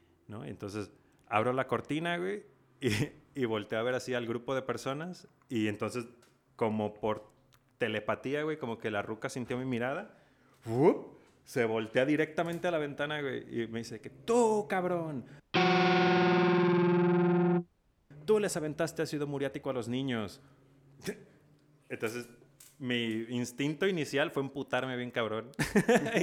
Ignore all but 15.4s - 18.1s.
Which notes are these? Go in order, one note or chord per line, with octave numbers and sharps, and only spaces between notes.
F3 F#4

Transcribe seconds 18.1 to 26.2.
tú les aventaste ácido muriático a los niños. Entonces, mi instinto inicial fue emputarme bien cabrón